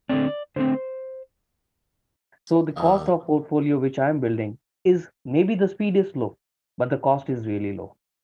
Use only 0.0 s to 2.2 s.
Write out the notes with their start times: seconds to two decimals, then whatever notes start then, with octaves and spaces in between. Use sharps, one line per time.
0.09 D3 A3 C4 D5
0.56 D3 A3 C4 C5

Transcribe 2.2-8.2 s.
So the cost uh, of portfolio which I'm building is maybe the speed is slow but the cost is really low.